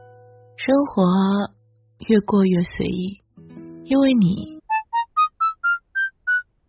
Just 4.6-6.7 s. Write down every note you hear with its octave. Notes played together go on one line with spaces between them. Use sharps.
A5
A#5
D#6
E6
F6
G6
F#6